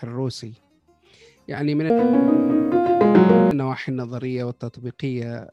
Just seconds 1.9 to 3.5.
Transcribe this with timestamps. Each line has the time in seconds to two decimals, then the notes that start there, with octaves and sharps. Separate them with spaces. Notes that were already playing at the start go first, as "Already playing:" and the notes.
Already playing: A#3
1.99 B3
2.13 C#4
2.28 D#4
2.50 D#4
2.72 F4
2.86 F4
3.01 G#3
3.15 F#3
3.29 A#3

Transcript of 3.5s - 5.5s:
النواحي النظرية والتطبيقية